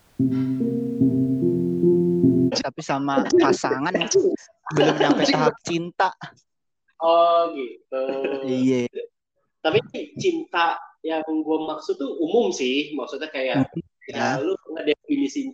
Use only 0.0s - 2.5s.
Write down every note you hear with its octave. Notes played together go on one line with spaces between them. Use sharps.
C3
A#3
C3
F3
F3
C3